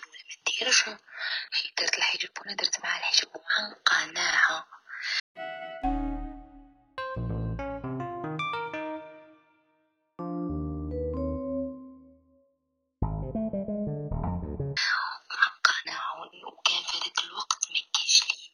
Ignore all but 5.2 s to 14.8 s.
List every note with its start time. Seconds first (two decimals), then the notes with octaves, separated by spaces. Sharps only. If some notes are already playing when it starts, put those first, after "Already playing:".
5.37 E5 F#5
5.83 D#1 C#4 D#4 F#5
6.98 C5
7.17 A#1
7.30 A1
7.59 C#4
7.84 C3
8.00 F4
8.24 D#3
8.39 D6
8.53 A#4
8.74 D#4
10.19 F3 D4
10.49 D#2
10.91 B4
11.14 C4 C#5
13.02 G#1
13.22 C3
13.35 A3
13.53 G3
13.68 G#3
13.87 D3
14.11 D#1
14.26 F2
14.42 D2
14.60 C#3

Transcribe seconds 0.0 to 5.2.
ولا ما نديرش هي درت الحجاب وأنا درت معها الحجاب وعن قناعة